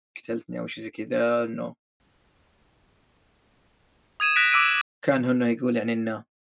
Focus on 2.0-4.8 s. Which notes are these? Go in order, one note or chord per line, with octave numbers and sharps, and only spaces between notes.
D#6 G#6 D#7 E7
F#6 A#6 B6 D7 E7
D6 E6 D7 D#7